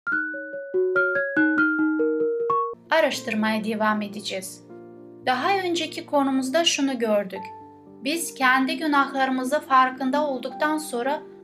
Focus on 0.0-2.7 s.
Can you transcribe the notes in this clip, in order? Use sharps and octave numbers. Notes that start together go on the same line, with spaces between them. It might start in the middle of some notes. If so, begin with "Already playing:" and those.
F6
D#4 F#6
C#5
C#5
F#4
C#5 F6
C#5 G#6
D#4 F#6
D#4 F6
D#4
A#4
A#4
A#4
C#6